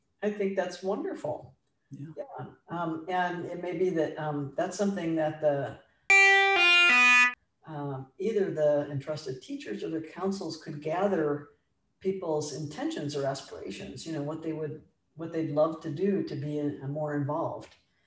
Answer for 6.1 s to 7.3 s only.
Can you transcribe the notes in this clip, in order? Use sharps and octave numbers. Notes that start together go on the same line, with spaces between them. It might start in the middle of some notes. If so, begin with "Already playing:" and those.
Already playing: G4
F4
B3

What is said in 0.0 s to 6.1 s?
I think that's wonderful. Yeah. Um, and it may be that um, that's something that the